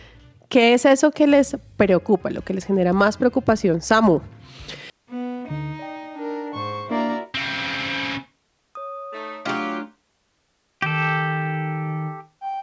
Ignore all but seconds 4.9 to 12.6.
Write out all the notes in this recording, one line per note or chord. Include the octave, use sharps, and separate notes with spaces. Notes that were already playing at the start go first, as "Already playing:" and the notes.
B3
D2 D3 D#4
D5 G5
D4 A#4
G#2 C5 C#6
A#3 D4 E4 F#4 A#4 D5 A#5
C#3 C4
C#5 D#6
A3 D#4
F#3 A3 D4 F4 G4 A#5
D#3 G4 A4
G5